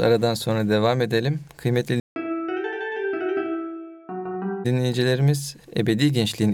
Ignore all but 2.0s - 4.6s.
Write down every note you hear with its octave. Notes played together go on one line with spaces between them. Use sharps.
E4
F#4
G4
A4
G4
A4
A4
G4
E4
F#4
G4
E4
F#3
F#3
G3